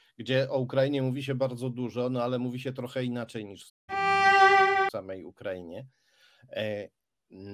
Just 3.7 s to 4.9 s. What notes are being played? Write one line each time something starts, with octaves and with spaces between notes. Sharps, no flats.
G4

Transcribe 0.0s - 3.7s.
gdzie o Ukrainie mówi się bardzo dużo, no ale mówi się trochę inaczej niż w